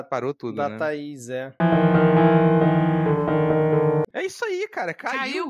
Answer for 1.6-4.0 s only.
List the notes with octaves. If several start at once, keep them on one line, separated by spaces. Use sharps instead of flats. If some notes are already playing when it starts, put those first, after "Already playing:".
Already playing: E3 F3
D#3
D#3
E3
D#3
D3
D3
D#3
D#3
D3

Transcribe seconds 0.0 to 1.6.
Parou tudo. Da né? Thaís, é.